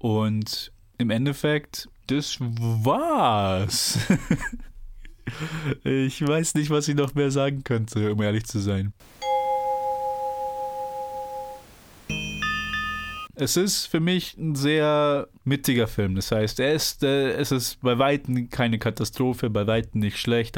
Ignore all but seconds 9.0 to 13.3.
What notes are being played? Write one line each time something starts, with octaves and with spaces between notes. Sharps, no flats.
C5 G#5
E1 D#3 G#3 D#7 E7 G7
D#6 A6
A6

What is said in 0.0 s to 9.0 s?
Und im Endeffekt, das war's. Ich weiß nicht, was ich noch mehr sagen könnte, um ehrlich zu sein.